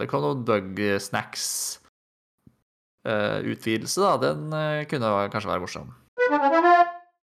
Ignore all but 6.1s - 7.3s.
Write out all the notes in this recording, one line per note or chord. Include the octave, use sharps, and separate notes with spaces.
B4
D4
C#4
E4
F4